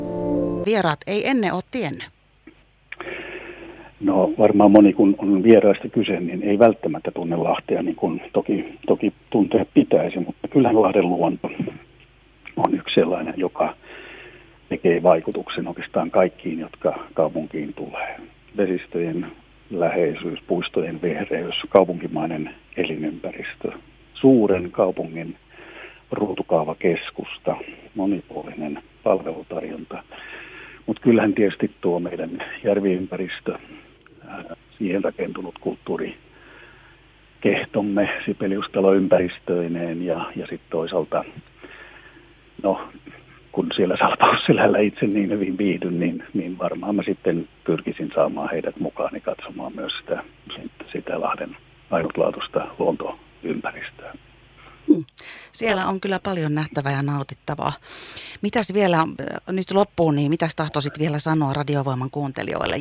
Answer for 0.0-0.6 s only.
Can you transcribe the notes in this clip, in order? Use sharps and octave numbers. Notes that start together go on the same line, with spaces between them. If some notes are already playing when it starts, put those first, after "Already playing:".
Already playing: A2 F3 A3 D4
C5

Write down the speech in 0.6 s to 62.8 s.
vieraat ei ennen ole tiennyt? No varmaan moni, kun on vieraista kyse, niin ei välttämättä tunne Lahtea, niin kuin toki, toki tuntea pitäisi, mutta kyllähän Lahden luonto on yksi sellainen, joka tekee vaikutuksen oikeastaan kaikkiin, jotka kaupunkiin tulee. Vesistöjen läheisyys, puistojen vehreys, kaupunkimainen elinympäristö, suuren kaupungin ruutukaavakeskusta, monipuolinen palvelutarjonta. Mutta kyllähän tietysti tuo meidän järviympäristö, siihen rakentunut kulttuuri, kehtomme, Sipeliustalo ympäristöineen ja, ja sitten toisaalta no, kun siellä Salpausselällä itse niin hyvin viihdyn, niin, niin varmaan mä sitten pyrkisin saamaan heidät mukaan katsomaan myös sitä, sitä Lahden ainutlaatuista luontoympäristöä. Hmm. Siellä on kyllä paljon nähtävää ja nautittavaa. Mitäs vielä nyt loppuun, niin mitäs tahtoisit vielä sanoa radiovoiman kuuntelijoille